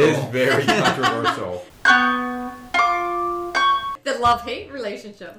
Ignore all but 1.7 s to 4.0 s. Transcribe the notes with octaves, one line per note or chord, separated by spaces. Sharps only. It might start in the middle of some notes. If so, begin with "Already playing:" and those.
B3 C#6 F#6 G6
F4 D6
C#6 G6